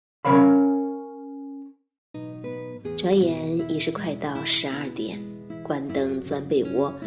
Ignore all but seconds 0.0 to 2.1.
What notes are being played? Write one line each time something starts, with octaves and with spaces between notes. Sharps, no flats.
C#4 A#4 C#5 F5 B5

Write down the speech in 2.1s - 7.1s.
转眼已是快到十二点。关灯钻被窝，